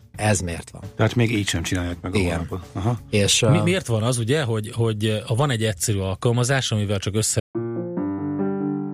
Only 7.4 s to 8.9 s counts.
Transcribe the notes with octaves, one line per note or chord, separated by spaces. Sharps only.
A#2
F3
G2
D3
G3
D3